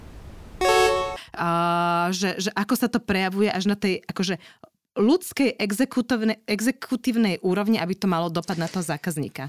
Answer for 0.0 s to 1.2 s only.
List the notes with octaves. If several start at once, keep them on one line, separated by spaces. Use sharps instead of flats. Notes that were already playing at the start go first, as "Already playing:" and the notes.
F#4 A4 C#5